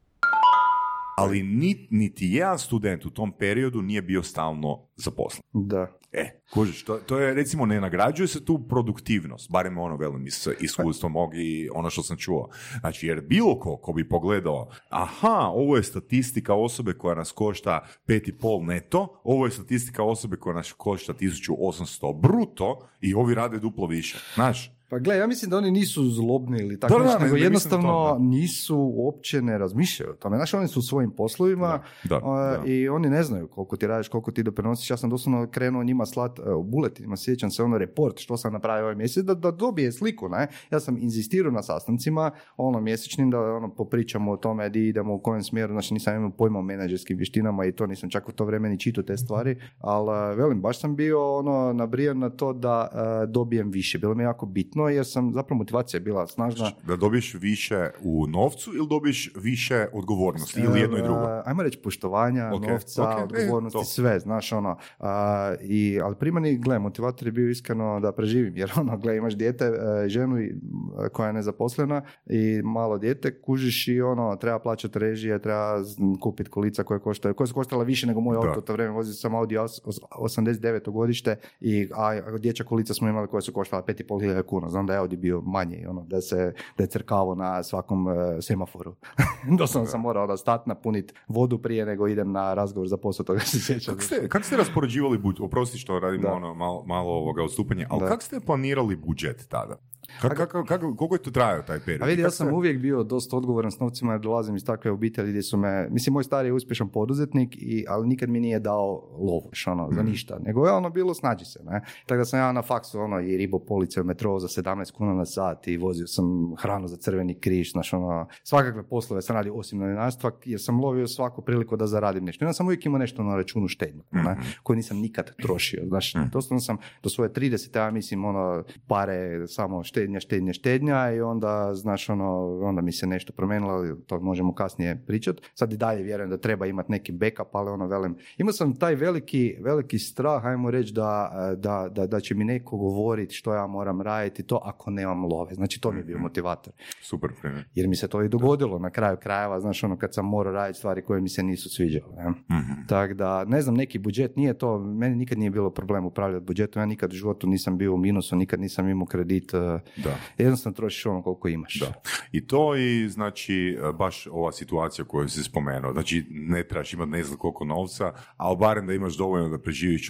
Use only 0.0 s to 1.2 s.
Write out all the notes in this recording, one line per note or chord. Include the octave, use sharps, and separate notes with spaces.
F6
A5
B5
D#6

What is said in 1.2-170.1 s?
Ali nit, niti jedan student u tom periodu nije bio stalno zaposlen. Da. E, kužiš, to, to je, recimo, ne nagrađuje se tu produktivnost, barem ono, velim, iz iskustva mog i ono što sam čuo. Znači, jer bilo ko, ko bi pogledao, aha, ovo je statistika osobe koja nas košta 5,5 neto, ovo je statistika osobe koja nas košta 1800 bruto i ovi rade duplo više. Znaš, Pa gle, ja mislim da oni nisu zlobni ili tako Da, da, nešto, ne, nego ne jednostavno to, da. nisu uopće ne razmišljaju o tome. Znaš, oni su u svojim poslovima Da, da, a, da. i oni ne znaju koliko ti radiš, koliko ti doprinosiš. Ja sam doslovno krenuo njima slat u buletinima, sjećam se ono report što sam napravio ovaj mjesec, da, da dobije sliku, ne? Ja sam inzistirao na sastancima, ono mjesečnim, da ono popričamo o tome di idemo, u kojem smjeru, znači nisam imao pojma o menadžerskim vještinama i to nisam čak u to vrijeme ni čitao te stvari, ali e, velim, baš sam bio ono nabrijan na to da e, dobijem više. Bilo mi jako bitno jer sam, zapravo motivacija je bila snažna. Da dobiješ više u novcu ili dobiješ više odgovornosti ili jedno i drugo? E, Ajmo reći poštovanja, Ok, novca, ok, e, odgovornosti, to. sve, znaš ono. a, i, ali primarni, gle, motivator je bio iskreno da preživim, jer ono, gle, imaš dijete, e, ženu e, koja je nezaposlena i malo dijete, kužiš i ono, treba plaćati režije, treba kupiti kolica koje koštaju, koje su koštala više nego moj auto, to vrijeme vozio sam Audi os- os- 89. godište i a, dječja kolica smo imali koje su koštala 5,5 hiljada kuna, znam da je Audi bio manji, ono, da se da je crkavo na svakom e, semaforu. Doslovno sam morao da stat napuniti vodu prije nego idem na razgovor za posao, toga se sjećam. Kako ste, kako ste raspoređivali budžet? Oprosti što radimo Da. ono malo, malo ovoga odstupanja, ali kako ste planirali budžet tada? Kako, kako, kako, koliko je to trajao taj period? A vidi, ja sam ste- uvijek bio dosta odgovoran s novcima jer dolazim iz takve obitelji gdje su me, mislim, moj stari je uspješan poduzetnik, i, ali nikad mi nije dao lovu, još ono, Mhm. za ništa. Nego je ono bilo, snađi se, ne. Tako da sam ja na faksu, ono, i ribo police u metro za 17 kuna na sat i vozio sam hranu za crveni križ, znaš, ono, svakakve poslove sam radio osim novinarstva, jer sam lovio svaku priliku da zaradim nešto. Onda sam uvijek imao nešto na računu štednju, ne, Mhm. koju nisam nikad trošio, znaš, doslovno sam do svoje 30, ja mislim, ono, pare, samo štednja, štednja, štednja i onda, znaš, ono, onda mi se nešto promijenilo, ali to možemo kasnije pričat. Sad i dalje vjerujem da treba imati neki backup, ali ono, velim, imao sam taj veliki, veliki strah, ajmo reći, da, da, da, da će mi neko govoriti što ja moram raditi, to ako nemam love. Znači, to mi je bio motivator. Super primjer. Jer mi se to i dogodilo na kraju krajeva, znaš, ono, kad sam morao raditi stvari koje mi se nisu sviđale. ne. Mhm. Tako da, ne znam, neki budžet nije to, meni nikad nije bilo problem upravljati budžetom, ja nikad u životu nisam bio u minusu, nikad nisam imao kredit, eh, Da. jednostavno trošiš ono koliko imaš. Da. I to i znači baš ova situacija koju si spomenuo. Znači ne trebaš imati ne znam koliko novca, ali barem da imaš dovoljno da preživiš